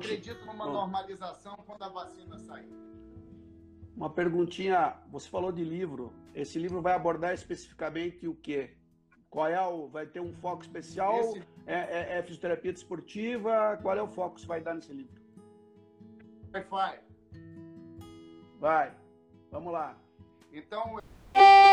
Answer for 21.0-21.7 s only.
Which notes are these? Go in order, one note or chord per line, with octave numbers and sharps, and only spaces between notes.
G4